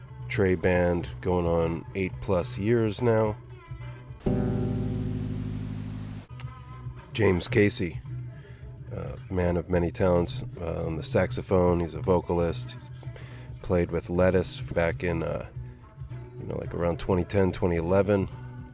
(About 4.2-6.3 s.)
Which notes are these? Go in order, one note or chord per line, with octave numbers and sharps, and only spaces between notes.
G#1 B2 G3